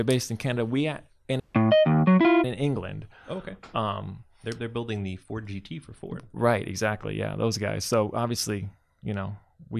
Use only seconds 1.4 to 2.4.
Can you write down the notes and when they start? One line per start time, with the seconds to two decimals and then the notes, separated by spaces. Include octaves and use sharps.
1.56 A2
1.72 D#5
1.86 D#2
2.07 F#3
2.21 E4 F4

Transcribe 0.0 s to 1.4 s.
based in canada. We at, and